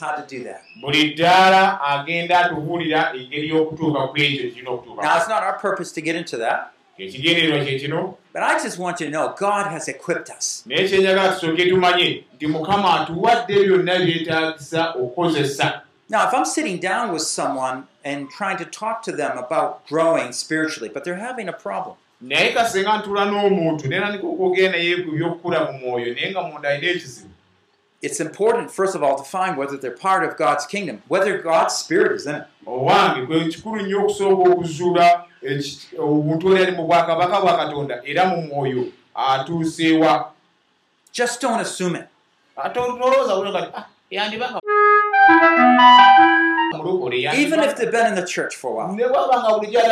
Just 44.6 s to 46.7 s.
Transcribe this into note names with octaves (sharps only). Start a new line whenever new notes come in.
G#4
G5
E4
E5
B3
B5
G5
E4
A#5